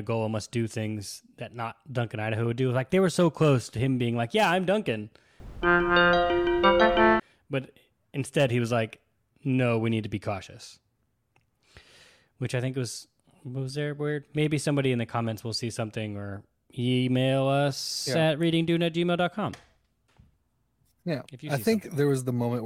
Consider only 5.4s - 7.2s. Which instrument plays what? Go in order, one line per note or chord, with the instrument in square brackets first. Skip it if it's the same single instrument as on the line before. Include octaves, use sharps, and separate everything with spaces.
[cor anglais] F3 [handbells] F4
[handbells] F4
[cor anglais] F3
[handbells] C5
F5
F4
F4
[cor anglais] G3 [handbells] C5
[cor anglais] A3 [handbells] F5
[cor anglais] A3 [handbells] F4